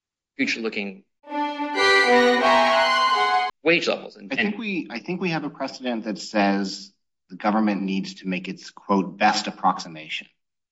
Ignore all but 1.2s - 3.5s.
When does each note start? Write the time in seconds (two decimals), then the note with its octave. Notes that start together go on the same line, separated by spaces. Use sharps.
1.31 D4
1.76 G4 B4 F#6 B6 C7 D7
2.08 B3 F#6 A#6
2.41 E5 G5 G#5 A#5 C6 C#6
2.73 C6 F#6
3.13 G#4 F#5 C6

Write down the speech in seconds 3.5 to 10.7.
wage levels. I think we have a precedent that says the government needs to make its, quote, best approximation.